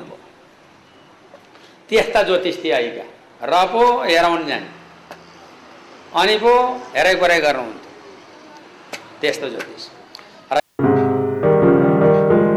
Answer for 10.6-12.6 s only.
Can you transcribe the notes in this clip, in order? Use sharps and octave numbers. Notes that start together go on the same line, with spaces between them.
C#3
G#2 C3
D#3 G3
C#3 F3
D#3 G3
D#3 G3
F3 G#3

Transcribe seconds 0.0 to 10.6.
भयो त्यस्ता ज्योतिष ती आइका र पो हेराउनु जाने। अनि पो हेराइ कोराइ गर्नुहुन्थ्यो। त्यस्तो ज्योतिष। र